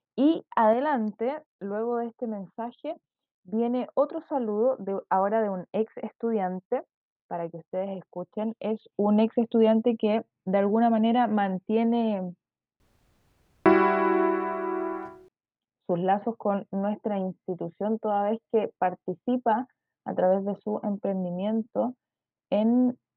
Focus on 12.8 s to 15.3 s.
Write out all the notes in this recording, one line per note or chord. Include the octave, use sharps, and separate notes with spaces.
G3 E4 F#4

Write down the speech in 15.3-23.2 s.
sus lazos con nuestra institución toda vez que participa a través de su emprendimiento en